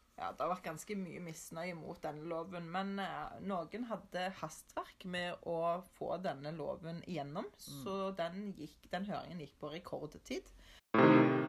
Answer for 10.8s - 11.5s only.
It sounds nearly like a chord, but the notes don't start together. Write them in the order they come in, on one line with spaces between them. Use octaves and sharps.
A2 C3 D#3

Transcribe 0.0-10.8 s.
Ja, Det har vært ganske mye misnøye mot denne loven, men eh, noen hadde hastverk med å få denne loven igjennom. Så den, gikk, den høringen gikk på rekordtid.